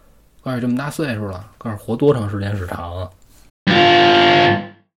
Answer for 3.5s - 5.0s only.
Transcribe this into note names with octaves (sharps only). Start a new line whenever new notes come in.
G2 F4